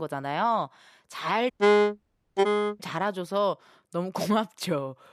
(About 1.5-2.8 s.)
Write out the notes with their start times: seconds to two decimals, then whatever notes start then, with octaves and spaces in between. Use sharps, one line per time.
1.62 G#3
2.38 G3
2.45 G#3